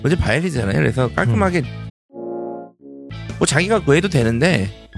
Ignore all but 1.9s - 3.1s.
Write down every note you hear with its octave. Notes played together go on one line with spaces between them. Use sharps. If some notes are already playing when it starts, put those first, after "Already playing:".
A#2 F3 G#3 C#4 F4
C#2 C#3